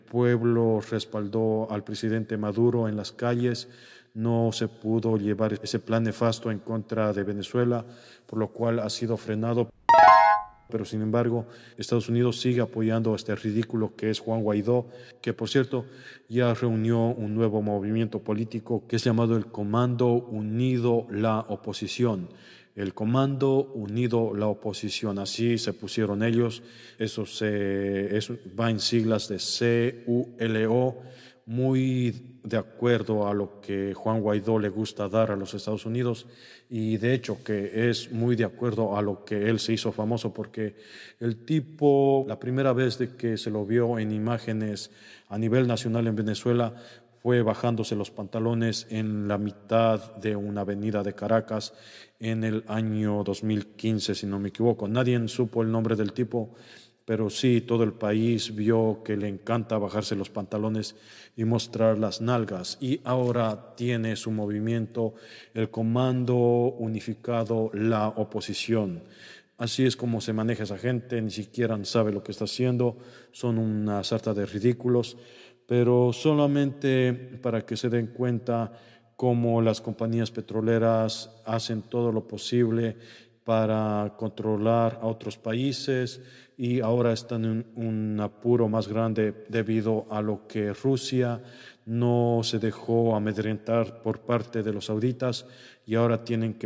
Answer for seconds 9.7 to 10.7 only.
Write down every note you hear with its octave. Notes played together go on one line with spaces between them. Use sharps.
E5 F#5 G#5 A#5 C6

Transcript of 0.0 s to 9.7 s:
pueblo respaldó al presidente Maduro en las calles, no se pudo llevar ese plan nefasto en contra de Venezuela, por lo cual ha sido frenado,